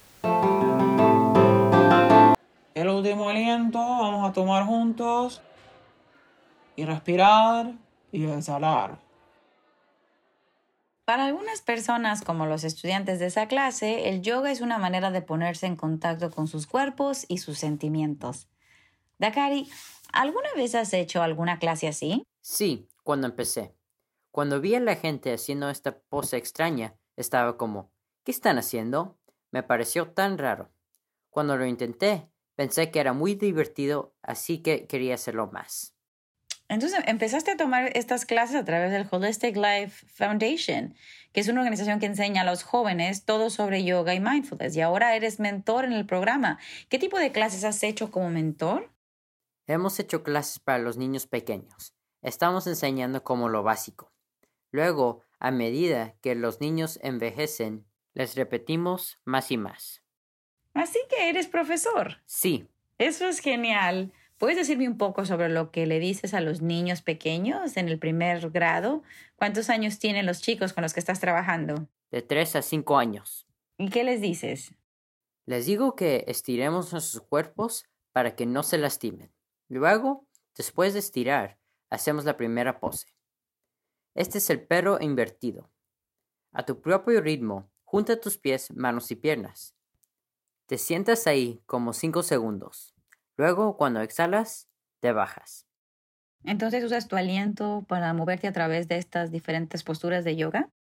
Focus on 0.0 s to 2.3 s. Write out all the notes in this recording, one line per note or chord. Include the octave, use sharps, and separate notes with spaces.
F3 A3
G3
C3
G3
A2 A3
A2 G3 C4
F3 D4 G4
C4 F4
A2 A3 D4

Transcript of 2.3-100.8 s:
El último aliento, vamos a tomar juntos y respirar y exhalar. Para algunas personas, como los estudiantes de esa clase, el yoga es una manera de ponerse en contacto con sus cuerpos y sus sentimientos. Dakari, ¿alguna vez has hecho alguna clase así? Sí, cuando empecé. Cuando vi a la gente haciendo esta pose extraña, estaba como, ¿qué están haciendo? Me pareció tan raro. Cuando lo intenté, pensé que era muy divertido, así que quería hacerlo más. Entonces empezaste a tomar estas clases a través del Holistic Life Foundation, que es una organización que enseña a los jóvenes todo sobre yoga y mindfulness, y ahora eres mentor en el programa. ¿Qué tipo de clases has hecho como mentor? Hemos hecho clases para los niños pequeños. Estamos enseñando como lo básico. Luego, a medida que los niños envejecen, les repetimos más y más. Así que eres profesor. Sí, Eso es genial. ¿Puedes decirme un poco sobre lo que le dices a los niños pequeños en el primer grado? ¿Cuántos años tienen los chicos con los que estás trabajando? de 3 a 5 años. ¿Y qué les dices? Les digo que estiremos nuestros cuerpos para que no se lastimen. Luego, después de estirar, hacemos la primera pose. Este es el perro invertido. A tu propio ritmo, junta tus pies, manos y piernas. Te sientas ahí como 5 segundos. Luego, cuando exhalas, te bajas. Entonces usas tu aliento para moverte a través de estas diferentes posturas de yoga.